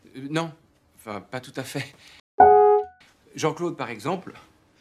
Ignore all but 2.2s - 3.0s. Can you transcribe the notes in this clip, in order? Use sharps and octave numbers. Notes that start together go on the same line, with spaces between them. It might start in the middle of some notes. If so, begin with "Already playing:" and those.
G#4 F#5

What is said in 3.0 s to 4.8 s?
Jean-Claude, par exemple,